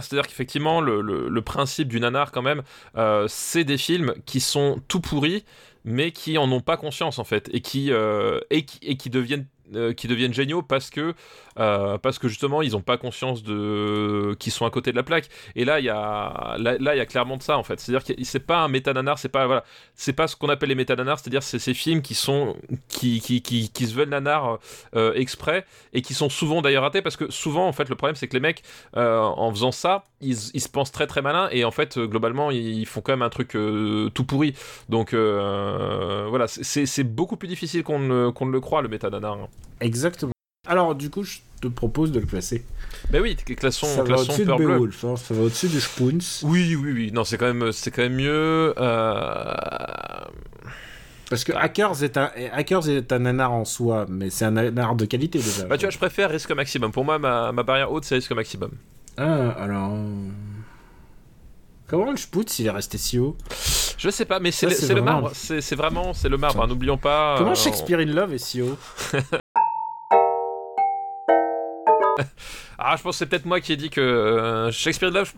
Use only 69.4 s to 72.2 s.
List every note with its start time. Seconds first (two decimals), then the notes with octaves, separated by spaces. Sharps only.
69.56 A5 A#5
70.11 G4 A#4 D#5 F5 G5 A#5
70.78 G5
71.28 E4 A#4 C#5 E5 F5 G5
71.87 A4 D#5 A5
72.00 G4 D5 B5 D#6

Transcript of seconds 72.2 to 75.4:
Ah, je pense que c'est peut-être moi qui ai dit que euh, Shakespeare in Love.